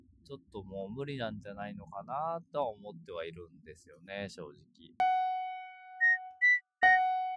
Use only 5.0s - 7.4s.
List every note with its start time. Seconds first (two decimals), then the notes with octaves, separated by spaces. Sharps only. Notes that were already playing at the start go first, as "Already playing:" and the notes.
Already playing: F#5
6.01 A#6
6.42 B6
6.82 F#5 A#6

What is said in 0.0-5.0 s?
ちょっともう無理なんじゃないのかなとは思ってはいるんですよね、正直。